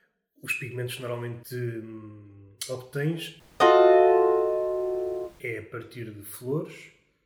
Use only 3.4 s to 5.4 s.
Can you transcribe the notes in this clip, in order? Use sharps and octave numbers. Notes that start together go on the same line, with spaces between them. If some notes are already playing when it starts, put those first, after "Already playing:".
F4 F#4 A4 D#5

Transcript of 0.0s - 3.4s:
Os pigmentos que normalmente hum, obtens